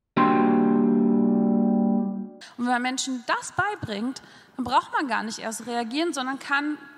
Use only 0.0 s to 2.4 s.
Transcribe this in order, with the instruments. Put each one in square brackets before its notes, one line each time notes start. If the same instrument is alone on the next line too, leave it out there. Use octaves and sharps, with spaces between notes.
[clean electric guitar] G3 A#3 D4 F#4 G5 C6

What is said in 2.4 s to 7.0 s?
Und wenn man Menschen das beibringt, braucht man gar nicht erst reagieren, sondern kann